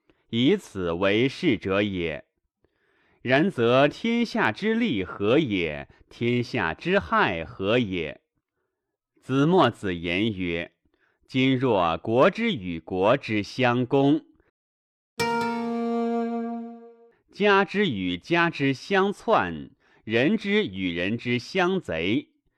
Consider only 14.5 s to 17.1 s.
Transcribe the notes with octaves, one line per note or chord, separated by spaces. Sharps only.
A#3 A#4
A4